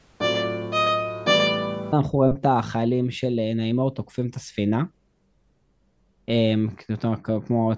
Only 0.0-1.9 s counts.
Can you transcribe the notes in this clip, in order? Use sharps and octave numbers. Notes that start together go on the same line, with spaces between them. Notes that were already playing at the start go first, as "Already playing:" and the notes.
A2 F#3 A3 C4 F4 D5
D#5
A2 E3 G3 B3 D5